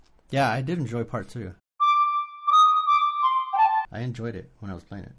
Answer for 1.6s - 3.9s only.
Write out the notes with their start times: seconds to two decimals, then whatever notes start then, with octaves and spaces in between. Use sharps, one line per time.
1.80 D6
2.47 D6
2.52 D#6
2.87 D6
3.23 C6
3.53 G5
3.58 A5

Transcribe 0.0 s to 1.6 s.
Yeah, I did enjoy part two.